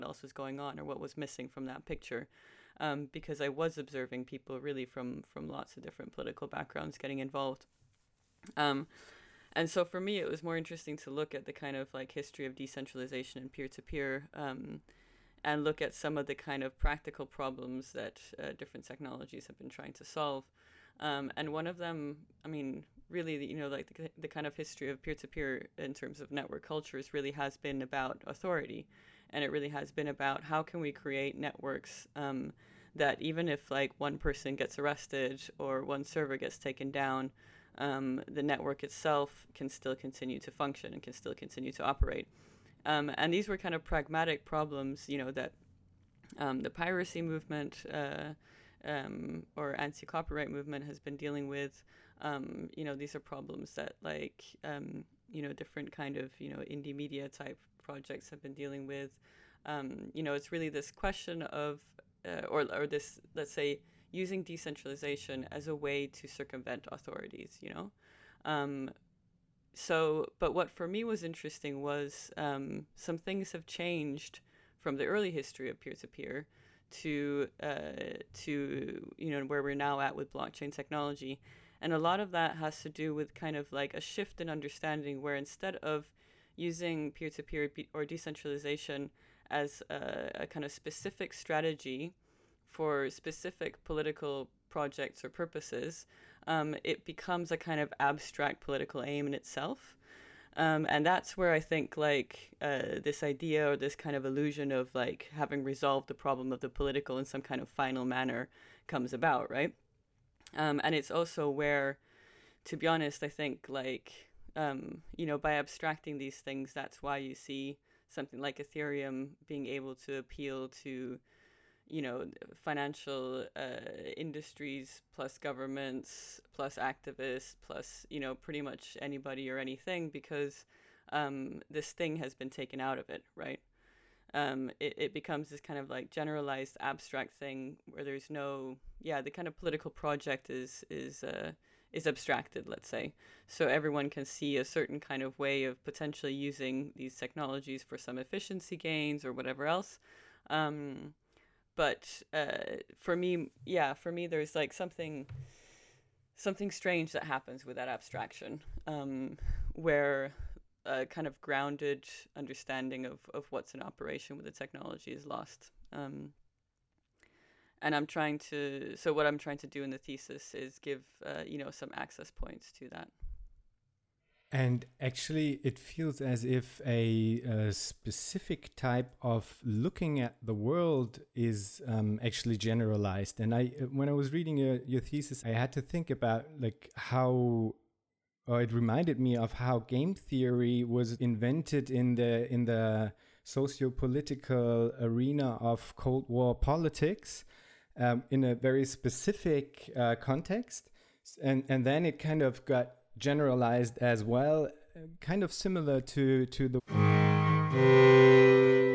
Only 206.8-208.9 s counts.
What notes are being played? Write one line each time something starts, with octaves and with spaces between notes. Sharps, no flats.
G#2 D#3
C3 B4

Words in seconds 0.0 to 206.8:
else was going on or what was missing from that picture, um, because I was observing people really from from lots of different political backgrounds getting involved. Um, and so for me, it was more interesting to look at the kind of like history of decentralization and peer to peer and look at some of the kind of practical problems that uh, different technologies have been trying to solve. Um, and one of them, I mean, really, you know, like the, the kind of history of peer to peer in terms of network cultures really has been about authority. And it really has been about how can we create networks um, that even if like one person gets arrested or one server gets taken down, um, the network itself can still continue to function and can still continue to operate. Um, and these were kind of pragmatic problems, you know, that um, the piracy movement uh, um, or anti-copyright movement has been dealing with. Um, you know, these are problems that like um, you know different kind of you know indie media type projects have been dealing with. Um, you know, it's really this question of uh, or or this let's say using decentralization as a way to circumvent authorities. You know. Um, so, but what for me was interesting was um, some things have changed from the early history of peer to peer to uh, to you know where we're now at with blockchain technology, and a lot of that has to do with kind of like a shift in understanding where instead of using peer to peer or decentralization as a, a kind of specific strategy for specific political projects or purposes, um, it becomes a kind of abstract political aim in itself. Um, and that's where I think like uh, this idea or this kind of illusion of like having resolved the problem of the political in some kind of final manner comes about, right? Um, and it's also where, to be honest, I think like um, you know by abstracting these things, that's why you see something like Ethereum being able to appeal to you know, financial uh, industries plus governments plus activists plus, you know, pretty much anybody or anything because um, this thing has been taken out of it, right? Um, it, it becomes this kind of like generalized abstract thing where there's no, yeah, the kind of political project is, is, uh, is abstracted, let's say. So everyone can see a certain kind of way of potentially using these technologies for some efficiency gains or whatever else. Um, but uh, for me, yeah, for me, there's like something something strange that happens with that abstraction, um, where a kind of grounded understanding of, of what's in operation with the technology is lost. Um, and I'm trying to, so what I'm trying to do in the thesis is give, uh, you know, some access points to that. And actually, it feels as if a, a, specific type of looking at the world is um, actually generalized. And I, when I was reading your, your thesis, I had to think about like how, or it reminded me of how game theory was invented in the in the socio-political arena of Cold War politics, um, in a very specific uh, context, and and then it kind of got generalized as well, kind of similar to to the